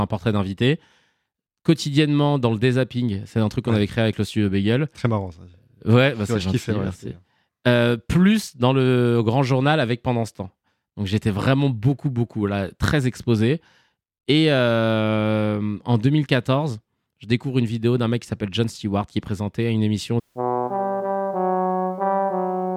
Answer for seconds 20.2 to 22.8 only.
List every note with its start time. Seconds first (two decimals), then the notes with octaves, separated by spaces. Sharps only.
20.37 B2
20.70 G3
21.02 G3
21.34 F#3
21.99 G3
22.31 F#3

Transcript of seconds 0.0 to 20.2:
un portrait d'invité. Quotidiennement dans le dézapping, c'est un truc qu'on Ouais. avait créé avec le studio Bagel. Très marrant ça. Ouais, bah, c'est gentil, merci. Euh, plus dans le Grand Journal avec Pendant ce temps. Donc j'étais vraiment beaucoup, beaucoup là, très exposé. Et euh, en 2014, je découvre une vidéo d'un mec qui s'appelle John Stewart qui présentait une émission aux